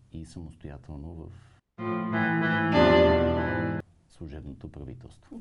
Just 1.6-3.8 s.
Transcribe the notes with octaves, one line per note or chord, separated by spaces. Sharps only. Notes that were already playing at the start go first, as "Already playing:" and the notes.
A2 F3
A2 E3
G#2 E3
E2 C3 F3 D4
E2 B2
G#2 E3